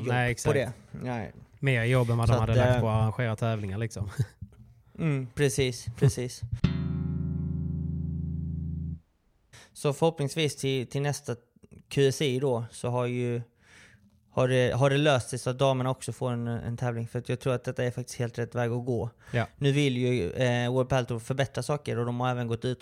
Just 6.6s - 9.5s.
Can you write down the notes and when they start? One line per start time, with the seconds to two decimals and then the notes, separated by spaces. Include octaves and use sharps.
6.64 E2 C#3 F#3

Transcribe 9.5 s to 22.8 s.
Så förhoppningsvis till, till nästa QSI då så har ju har det, har det löst sig så att damerna också får en, en tävling. För att jag tror att detta är faktiskt helt rätt väg att gå. Ja. Nu vill ju eh, World Padel Tour förbättra saker och de har även gått ut